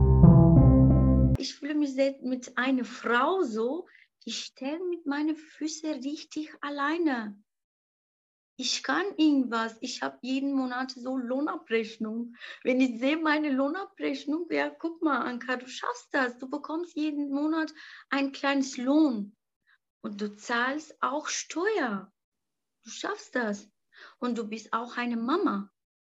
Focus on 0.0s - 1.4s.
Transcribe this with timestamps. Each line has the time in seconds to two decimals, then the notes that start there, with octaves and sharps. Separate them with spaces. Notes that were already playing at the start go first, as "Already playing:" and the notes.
Already playing: C2 C3
0.23 E3
0.56 C2 C3 C4
0.90 C4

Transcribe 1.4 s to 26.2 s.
ich fühle mich mit einer Frau so, ich stehe mit meinen Füßen richtig alleine. Ich kann irgendwas. Ich habe jeden Monat so Lohnabrechnung. Wenn ich sehe meine Lohnabrechnung, ja, guck mal, Anka, du schaffst das. Du bekommst jeden Monat ein kleines Lohn. Und du zahlst auch Steuer. Du schaffst das. Und du bist auch eine Mama